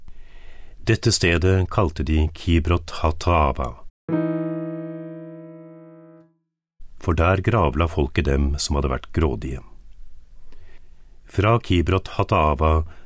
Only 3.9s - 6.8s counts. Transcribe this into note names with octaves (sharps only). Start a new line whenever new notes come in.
E3 D#4